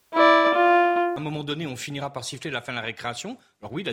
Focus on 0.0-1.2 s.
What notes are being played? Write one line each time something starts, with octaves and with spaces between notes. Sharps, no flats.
E4 D5
F4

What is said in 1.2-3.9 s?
un moment donné, on finira par siffler la fin de la récréation, alors oui, la